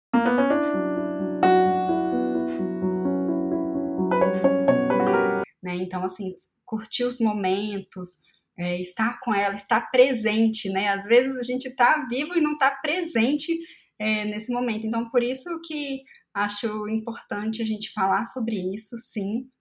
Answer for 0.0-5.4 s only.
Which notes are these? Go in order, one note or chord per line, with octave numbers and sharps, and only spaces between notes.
A#3
B3
C#4
D4 E4
F#3
E4
F#3
F#3 F#4
F#3
E4
B3
E4
F#3
F#3
C#4
E4
E4
C#4
F#3
B4
G3 C#5
C#4 C#5
B2 C#5
G3 B4
F#4
G4
G3 A#4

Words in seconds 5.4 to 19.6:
né? Então, assim, curtir os momentos, é, estar com ela, estar presente, né? Às vezes a gente está vivo e não está presente é, nesse momento. Então, por isso que acho importante a gente falar sobre isso, sim.